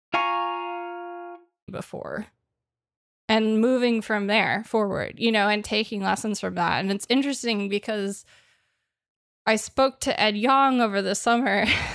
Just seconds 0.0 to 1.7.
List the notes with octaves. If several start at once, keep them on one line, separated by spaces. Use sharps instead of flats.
F4 F5 G#5 A#5 C#6